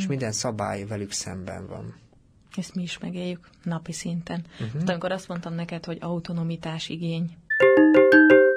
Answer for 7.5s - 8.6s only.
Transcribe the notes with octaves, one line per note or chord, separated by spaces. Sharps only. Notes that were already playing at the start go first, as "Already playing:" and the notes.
Already playing: A6
G4 C5
D#4
G4 C5
D#4 G6
G4 C5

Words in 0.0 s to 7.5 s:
És minden szabály velük szemben van. Ezt mi is megéljük napi szinten. Uh-huh. Amikor azt mondtam neked, hogy autonomitás igény,